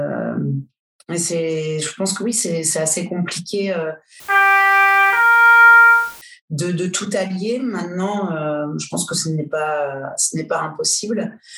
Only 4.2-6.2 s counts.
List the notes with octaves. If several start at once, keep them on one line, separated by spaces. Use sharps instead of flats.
G4
A#4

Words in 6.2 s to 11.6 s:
de, de, tout allier. Maintenant, euh, je pense que ce n'est pas, ce n'est pas impossible.